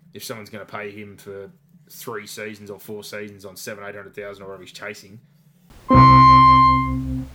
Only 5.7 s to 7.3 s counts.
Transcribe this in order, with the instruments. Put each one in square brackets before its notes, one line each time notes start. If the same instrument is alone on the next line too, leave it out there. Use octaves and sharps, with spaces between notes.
[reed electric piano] C2 C4 [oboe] C6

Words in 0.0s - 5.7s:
if someone's going to pay him for three seasons or four seasons on seven, eight hundred thousand or whatever he's chasing,